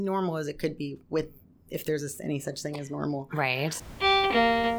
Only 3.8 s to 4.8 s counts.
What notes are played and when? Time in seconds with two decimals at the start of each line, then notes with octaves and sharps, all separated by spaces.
4.01 G4
4.32 A#3